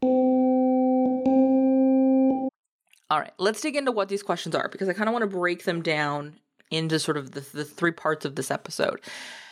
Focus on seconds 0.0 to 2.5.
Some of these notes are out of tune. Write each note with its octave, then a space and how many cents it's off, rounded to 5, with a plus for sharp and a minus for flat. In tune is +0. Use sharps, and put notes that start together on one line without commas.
C4 -30
C4 +15